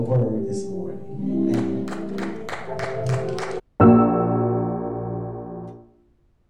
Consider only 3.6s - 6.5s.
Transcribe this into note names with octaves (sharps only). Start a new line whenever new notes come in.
A#1 A#3 F#4 E6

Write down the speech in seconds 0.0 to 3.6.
word this morning. Amen.